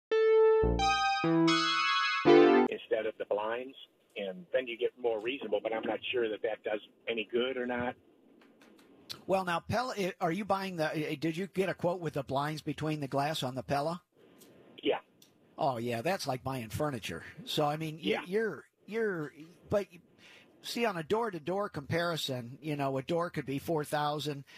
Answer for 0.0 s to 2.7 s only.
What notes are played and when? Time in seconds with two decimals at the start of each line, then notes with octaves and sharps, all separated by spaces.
0.11 A4
0.62 A#1
0.79 G5 D#6
1.24 E3
1.47 C#6 D#6 E6 F#6 G#6 C7
2.25 D3 B3 F4 G4 A4